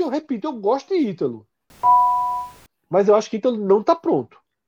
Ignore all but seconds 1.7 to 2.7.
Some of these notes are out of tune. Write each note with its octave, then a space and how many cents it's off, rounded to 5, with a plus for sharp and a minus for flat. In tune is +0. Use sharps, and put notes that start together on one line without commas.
F#5 -30 B5 +0